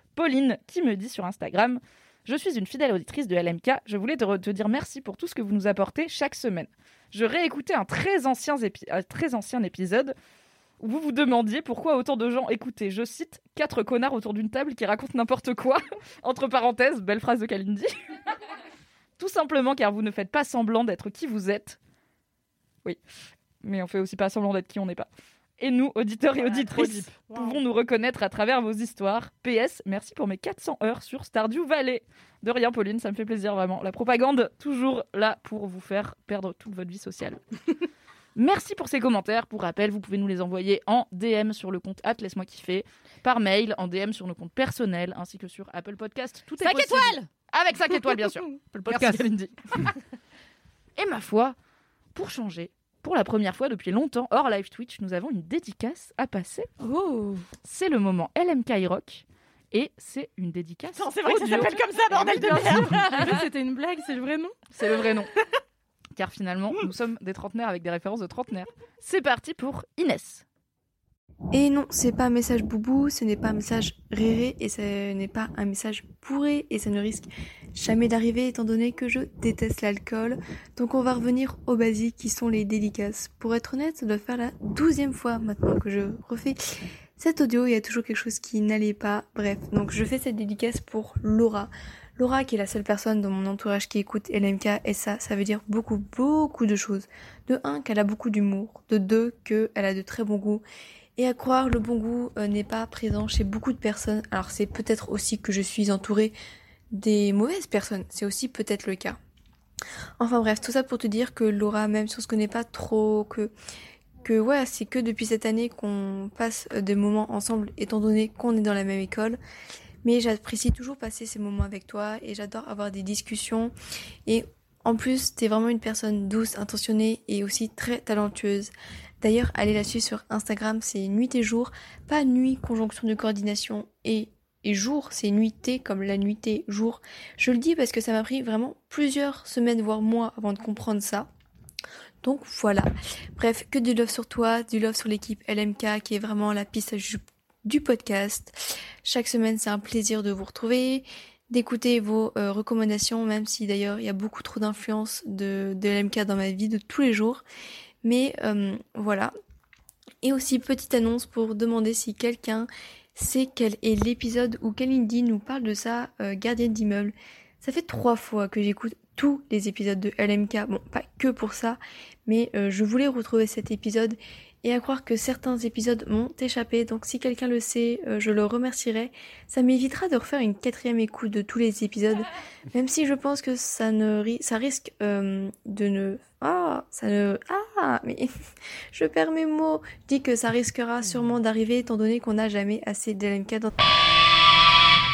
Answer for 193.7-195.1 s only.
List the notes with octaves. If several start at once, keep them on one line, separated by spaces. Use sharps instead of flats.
B1 E3